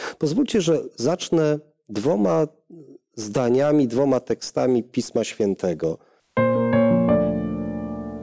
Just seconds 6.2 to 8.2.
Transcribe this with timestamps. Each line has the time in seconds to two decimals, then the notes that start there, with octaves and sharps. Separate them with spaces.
6.37 A#2 C5
6.55 A#3
6.73 A#2 C#5
6.91 F3
7.08 D2 D5